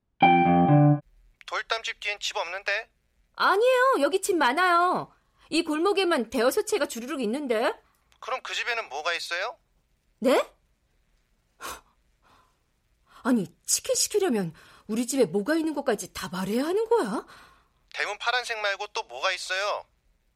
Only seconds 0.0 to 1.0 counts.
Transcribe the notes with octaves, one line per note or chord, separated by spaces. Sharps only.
F2 G5
F2
D3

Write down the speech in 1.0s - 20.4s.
돌담집 뒤엔 집 없는데? 아니에요. 여기 집 많아요. 이 골목에만 대여섯 채가 주르륵 있는데. 그럼 그 집에는 뭐가 있어요? 네? 아니, 치킨 시키려면 우리 집에 뭐가 있는 것까지 다 말해야 하는 거야? 대문 파란색 말고 또 뭐가 있어요?